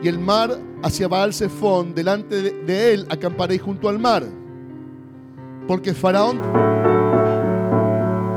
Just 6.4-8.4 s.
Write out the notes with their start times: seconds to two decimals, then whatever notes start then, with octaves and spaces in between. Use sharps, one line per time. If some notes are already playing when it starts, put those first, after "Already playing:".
Already playing: A2 F#3 G#4
6.54 A2 F#4 A4
6.84 F#3 F#4 A4
7.12 A2 F#4 A4
7.43 F#3
7.72 A2
8.01 F#3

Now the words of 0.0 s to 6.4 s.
y el mar hacia Baal delante de él acamparéis junto al mar. Porque Faraón